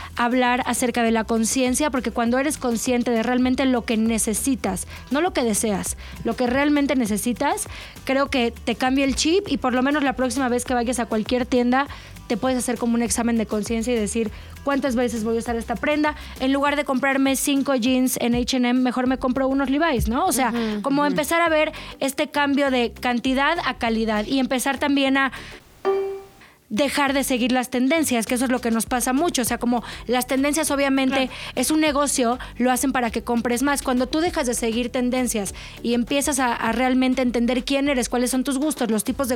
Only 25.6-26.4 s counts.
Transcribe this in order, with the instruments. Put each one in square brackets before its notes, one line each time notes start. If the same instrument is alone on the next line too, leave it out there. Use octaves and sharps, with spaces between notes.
[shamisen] G4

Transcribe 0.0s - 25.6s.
hablar acerca de la conciencia, porque cuando eres consciente de realmente lo que necesitas, no lo que deseas, lo que realmente necesitas, creo que te cambia el chip y por lo menos la próxima vez que vayas a cualquier tienda te puedes hacer como un examen de conciencia y decir cuántas veces voy a usar esta prenda. En lugar de comprarme cinco jeans en HM, mejor me compro unos Levi's, ¿no? O sea, como empezar a ver este cambio de cantidad a calidad y empezar también a